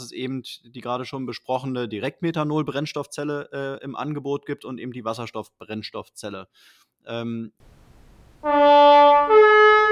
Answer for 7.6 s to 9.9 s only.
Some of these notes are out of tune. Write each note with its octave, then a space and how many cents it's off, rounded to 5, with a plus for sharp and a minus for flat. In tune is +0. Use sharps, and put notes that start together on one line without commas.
D4 -20
G#4 +45